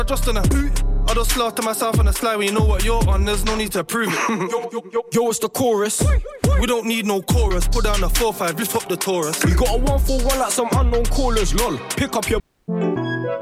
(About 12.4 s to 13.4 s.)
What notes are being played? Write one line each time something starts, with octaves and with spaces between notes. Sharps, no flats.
F3 A3
D4 F#4 G4
B2 E4 G#6
B4 C#5 E5